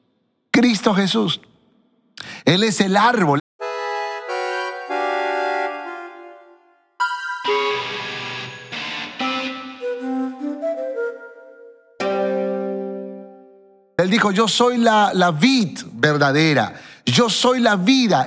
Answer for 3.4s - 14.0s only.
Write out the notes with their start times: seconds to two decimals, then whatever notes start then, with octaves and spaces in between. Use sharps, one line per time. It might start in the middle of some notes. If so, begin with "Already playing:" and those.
3.61 G#4 B4 E5 G#5 A5
4.28 F#4 B4 C#5 G5 F6 G6
4.90 D4 F#4 G4 F5 G#5
5.85 F4
7.00 B5 F6 G6
7.45 C4 G#4 C#5 B5
7.70 B2 G3 G#6
8.72 D#2 D3
9.20 C4 D4 B4
9.81 B4
9.99 C4
10.40 D4
10.61 E5
10.76 C5
10.95 A#4
12.00 G3 C4 G4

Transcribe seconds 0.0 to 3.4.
Cristo Jesús. Él es el árbol.